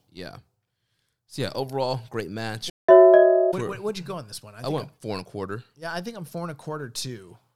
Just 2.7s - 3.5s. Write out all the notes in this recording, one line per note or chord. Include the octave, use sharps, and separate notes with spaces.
F#4 C#5 E5
D#5